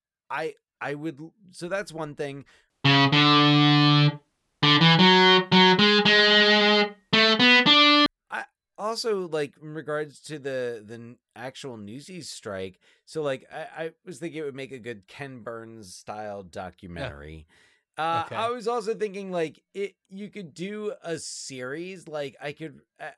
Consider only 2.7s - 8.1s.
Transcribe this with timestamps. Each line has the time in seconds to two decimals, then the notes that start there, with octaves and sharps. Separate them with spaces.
2.85 C#3
3.12 D3
4.63 D3
4.81 E3
4.99 F#3
5.52 F#3
5.79 G#3
6.05 G#3
7.13 A3
7.40 B3
7.67 D4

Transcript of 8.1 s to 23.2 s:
I also like in regards to the the actual Newsies strike. So like I, I was thinking it would make a good Ken Burns style documentary. Uh, Okay. I was also thinking like it you could do a series like I could I,